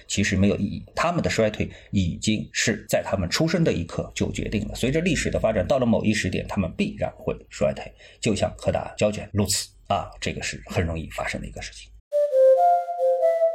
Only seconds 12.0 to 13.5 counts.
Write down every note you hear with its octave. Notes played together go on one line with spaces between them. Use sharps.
D5
C5
F5
C5
E5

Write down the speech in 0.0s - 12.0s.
其实没有意义，他们的衰退已经是在他们出生的一刻就决定了，随着历史的发展，到了某一时点，他们必然会衰退，就像柯达胶卷如此啊，这个是很容易发生的一个事情。